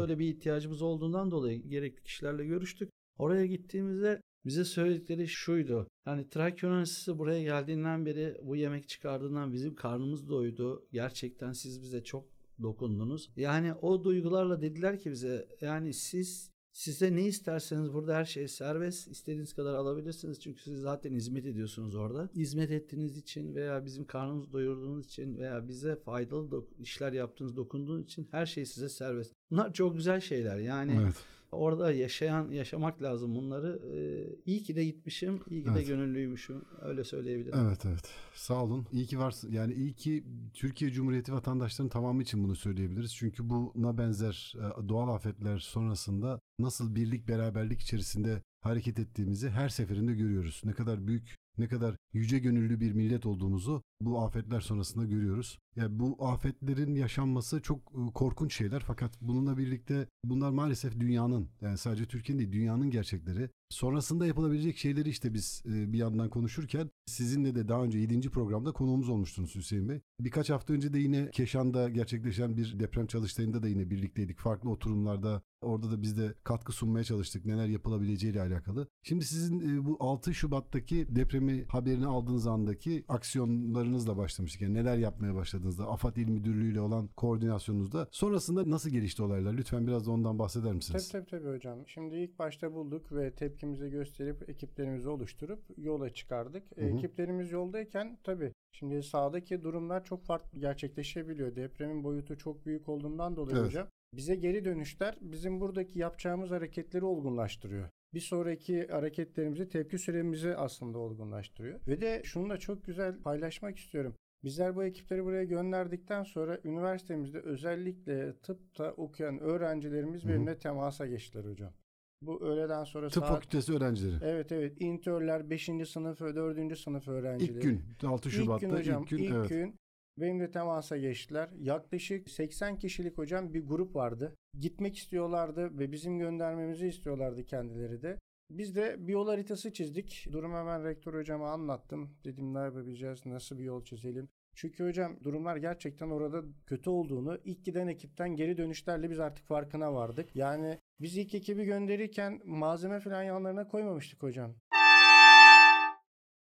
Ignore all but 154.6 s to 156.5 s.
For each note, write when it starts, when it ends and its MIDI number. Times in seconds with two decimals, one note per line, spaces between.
154.74 155.90 63
154.74 155.90 67
154.74 155.90 81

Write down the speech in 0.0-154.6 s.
öyle bir ihtiyacımız olduğundan dolayı gerekli kişilerle görüştük. Oraya gittiğimizde bize söyledikleri şuydu. Yani Trakya Üniversitesi buraya geldiğinden beri bu yemek çıkardığından bizim karnımız doydu. Gerçekten siz bize çok dokundunuz. Yani o duygularla dediler ki bize yani siz Size ne isterseniz burada her şey serbest. İstediğiniz kadar alabilirsiniz. Çünkü siz zaten hizmet ediyorsunuz orada. Hizmet ettiğiniz için veya bizim karnımızı doyurduğunuz için veya bize faydalı işler yaptığınız, dokunduğunuz için her şey size serbest. Bunlar çok güzel şeyler. Yani Evet. orada yaşayan, yaşamak lazım bunları. Ee, iyi ki de gitmişim, iyi ki Evet. de gönüllüymüşüm. Öyle söyleyebilirim. Evet evet. Sağ olun. İyi ki varsın. Yani iyi ki Türkiye Cumhuriyeti vatandaşlarının tamamı için bunu söyleyebiliriz. Çünkü buna benzer e, doğal afetler sonrasında nasıl birlik beraberlik içerisinde hareket ettiğimizi her seferinde görüyoruz. Ne kadar büyük, ne kadar yüce gönüllü bir millet olduğumuzu bu afetler sonrasında görüyoruz. Yani bu afetlerin yaşanması çok e, korkunç şeyler fakat bununla birlikte bunlar maalesef dünyanın yani sadece Türkiye'nin değil dünyanın gerçekleri. Sonrasında yapılabilecek şeyleri işte biz e, bir yandan konuşurken sizinle de daha önce 7. programda konuğumuz olmuştunuz Hüseyin Bey. Birkaç hafta önce de yine Keşan'da gerçekleşen bir deprem çalıştayında da yine birlikteydik. Farklı oturumlarda orada da biz de katkı sunmaya çalıştık neler yapılabileceğiyle alakalı. Şimdi sizin e, bu 6 Şubat'taki depremi haberini aldığınız andaki aksiyonlarınızla başlamıştık. Yani neler yapmaya başladığınızda AFAD İl Müdürlüğü ile olan koordinasyonunuzda sonrasında nasıl gelişti olaylar? Lütfen biraz da ondan bahseder misiniz? Tabii tabii tabii hocam. Şimdi ilk başta bulduk ve tepkimizi gösterip ekiplerimizi oluşturup yola çıkardık. E, Ekiplerimiz yoldayken tabii şimdi sahadaki durumlar çok farklı gerçekleşebiliyor. Depremin boyutu çok büyük olduğundan dolayı Evet. hocam. Bize geri dönüşler bizim buradaki yapacağımız hareketleri olgunlaştırıyor. Bir sonraki hareketlerimizi, tepki süremizi aslında olgunlaştırıyor. Ve de şunu da çok güzel paylaşmak istiyorum. Bizler bu ekipleri buraya gönderdikten sonra üniversitemizde özellikle tıpta okuyan öğrencilerimiz benimle temasa geçtiler hocam. Bu öğleden sonra Tıp saat... fakültesi öğrencileri. Evet evet intörler 5. sınıf ve 4. sınıf öğrencileri. İlk gün 6 Şubat'ta İlk gün hocam ilk gün ilk evet. gün benimle temasa geçtiler. Yaklaşık 80 kişilik hocam bir grup vardı. Gitmek istiyorlardı ve bizim göndermemizi istiyorlardı kendileri de. Biz de bir yol haritası çizdik. Durumu hemen rektör hocama anlattım. Dedim ne yapabileceğiz, nasıl bir yol çizelim. Çünkü hocam durumlar gerçekten orada kötü olduğunu ilk giden ekipten geri dönüşlerle biz artık farkına vardık. Yani biz ilk ekibi gönderirken malzeme falan yanlarına koymamıştık hocam.